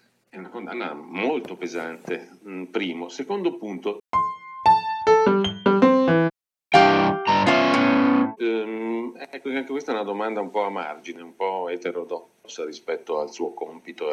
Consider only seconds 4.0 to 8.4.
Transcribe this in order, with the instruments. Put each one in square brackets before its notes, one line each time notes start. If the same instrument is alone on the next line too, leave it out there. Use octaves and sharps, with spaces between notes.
[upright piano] C6
A5
A4
G3
G7
G3
C4
E3
[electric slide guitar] G2 E3 G5 [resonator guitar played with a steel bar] G4 F5
[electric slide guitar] G2 A#5
[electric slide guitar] B3 C#4 G#5 [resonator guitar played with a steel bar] F4 E5
[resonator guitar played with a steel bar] A2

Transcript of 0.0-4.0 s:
È una condanna molto pesante, mm, primo. Secondo punto,